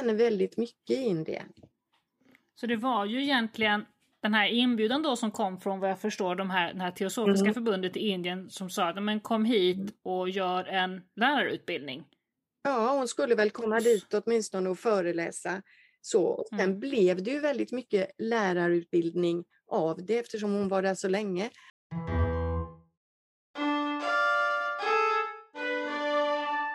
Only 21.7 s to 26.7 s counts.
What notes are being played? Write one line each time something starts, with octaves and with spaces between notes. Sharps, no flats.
E3
E2
E2
C6
D4
D5 F5
G#4 A4
D4 B4
D5
A5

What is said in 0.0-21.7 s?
henne väldigt mycket i Indien. Så det var ju egentligen den här inbjudan då som kom från vad jag förstår de här, det här teosofiska mm. förbundet i Indien som sa men kom hit och gör en lärarutbildning. Ja, hon skulle väl komma dit åtminstone och föreläsa. Så. Sen mm. blev det ju väldigt mycket lärarutbildning av det eftersom hon var där så länge.